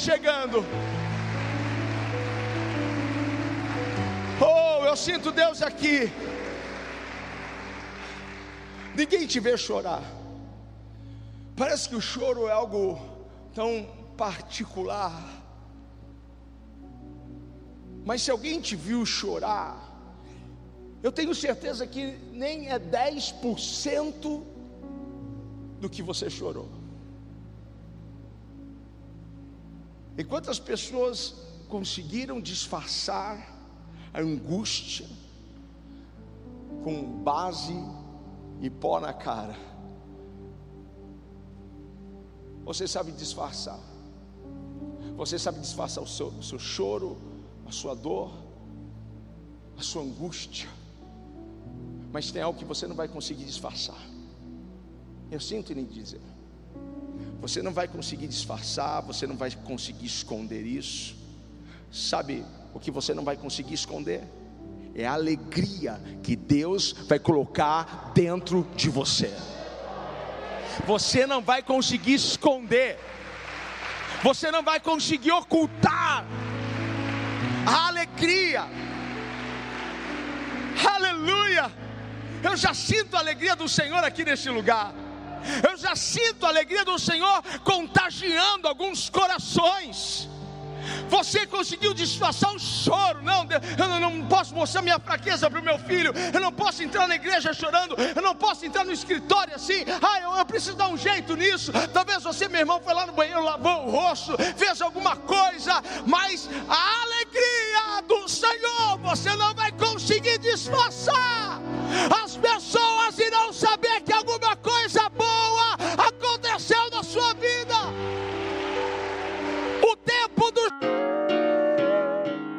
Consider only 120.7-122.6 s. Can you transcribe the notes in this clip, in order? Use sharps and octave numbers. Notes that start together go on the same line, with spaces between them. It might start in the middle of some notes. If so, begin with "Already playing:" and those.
Already playing: C#4
F#3 A#3 D#4 G#4 C5
C#5
D5
F3 A#3 D#4 F#4
E3 G#3 C#4
D#3 G#3 C#4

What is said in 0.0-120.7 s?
chegando. Oh, eu sinto Deus aqui. ninguém te vê chorar. Parece que o choro é algo tão particular. Mas se alguém te viu chorar, eu tenho certeza que nem é 10% do que você chorou. E quantas pessoas conseguiram disfarçar a angústia com base e pó na cara? Você sabe disfarçar. Você sabe disfarçar o seu, o seu choro, a sua dor, a sua angústia. Mas tem algo que você não vai conseguir disfarçar. Eu sinto lhe dizer. Você não vai conseguir disfarçar, você não vai conseguir esconder isso. Sabe o que você não vai conseguir esconder? É a alegria que Deus vai colocar dentro de você. Você não vai conseguir esconder, você não vai conseguir ocultar a alegria. Aleluia! Eu já sinto a alegria do Senhor aqui neste lugar. Eu já sinto a alegria do Senhor contagiando alguns corações. Você conseguiu disfarçar o choro. Não, eu não posso mostrar minha fraqueza para o meu filho. Eu não posso entrar na igreja chorando. Eu não posso entrar no escritório assim. Ah, eu, eu preciso dar um jeito nisso. Talvez você, meu irmão, foi lá no banheiro, lavou o rosto, fez alguma coisa. Mas a alegria do Senhor você não vai conseguir disfarçar. As pessoas irão saber que alguma coisa boa do